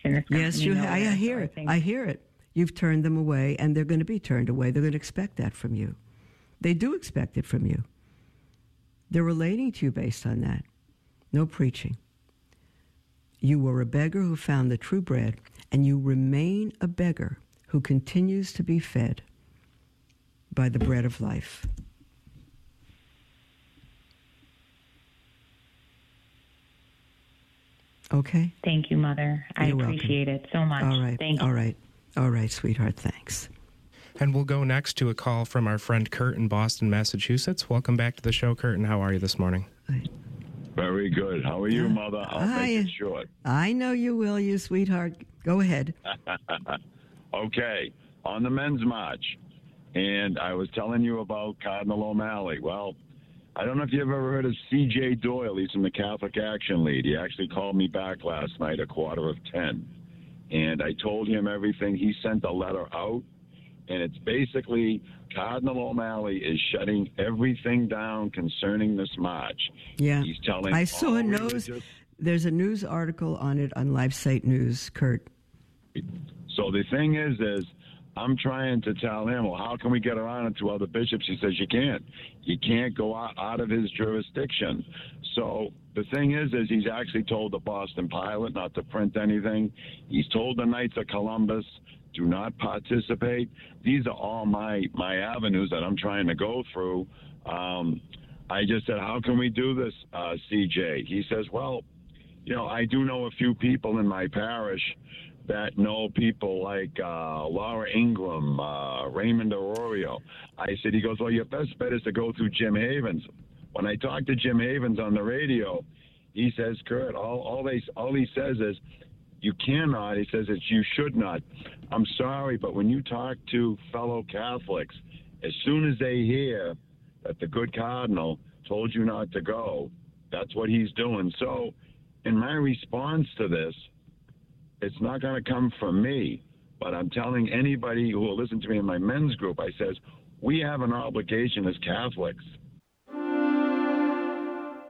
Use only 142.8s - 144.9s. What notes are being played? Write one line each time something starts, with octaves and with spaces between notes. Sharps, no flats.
C4 D4 F4